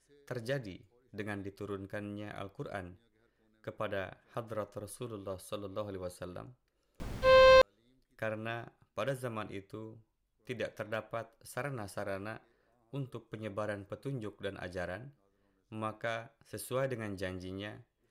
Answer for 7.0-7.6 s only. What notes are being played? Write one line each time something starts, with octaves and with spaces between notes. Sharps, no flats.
C5